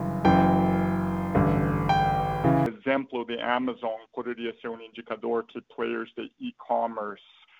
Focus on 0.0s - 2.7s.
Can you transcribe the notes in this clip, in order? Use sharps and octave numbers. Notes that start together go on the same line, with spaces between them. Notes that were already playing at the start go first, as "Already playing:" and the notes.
Already playing: G1 F#2 C#3 E3
F#1 F#2 E3 G5
A1 G2 D3
G5
C#3 E3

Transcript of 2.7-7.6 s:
exemplo de Amazon poderia ser um indicador que players de e-commerce